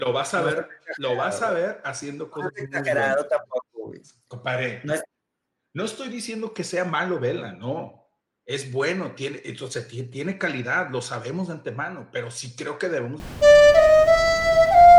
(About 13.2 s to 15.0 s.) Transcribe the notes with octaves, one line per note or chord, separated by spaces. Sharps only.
D5
E5
D#5
E5
G5
F5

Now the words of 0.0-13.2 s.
Lo vas a ver, lo vas a ver haciendo cosas. No exagerado tampoco, güey. Compadre, no, estoy diciendo que sea malo Vela, no. Es bueno, tiene, entonces tiene calidad, lo sabemos de antemano, pero sí creo que debemos